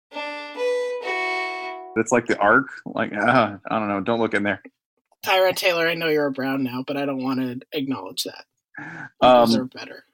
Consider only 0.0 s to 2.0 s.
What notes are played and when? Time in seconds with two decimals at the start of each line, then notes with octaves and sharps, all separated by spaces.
0.13 D4
0.57 B4
1.02 E4 F#4